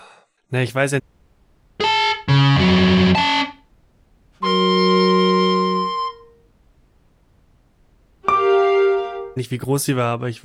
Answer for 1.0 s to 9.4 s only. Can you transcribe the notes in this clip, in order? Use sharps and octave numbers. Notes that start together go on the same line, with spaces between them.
G#4 A5
C#3
F2 F#3
C#4 A5
F#3 A#4 C6
G4 A#4 F5 D6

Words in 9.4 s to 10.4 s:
nicht, wie groß sie war, aber ich